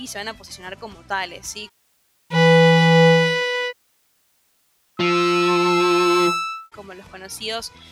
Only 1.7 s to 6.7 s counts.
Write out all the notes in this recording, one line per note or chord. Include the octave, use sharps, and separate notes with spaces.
E3 B4
F3 E6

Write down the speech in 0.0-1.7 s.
Y se van a posicionar como tales, ¿sí?